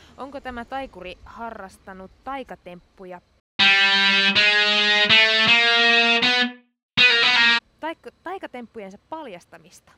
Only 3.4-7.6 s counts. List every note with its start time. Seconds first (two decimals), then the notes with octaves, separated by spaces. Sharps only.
3.60 G3
4.36 G#3
5.10 A3
5.48 A#3
6.23 B3
6.98 B3
7.10 A#3
7.23 B3
7.36 A#3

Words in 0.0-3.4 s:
Onko tämä taikuri harrastanut taikatemppuja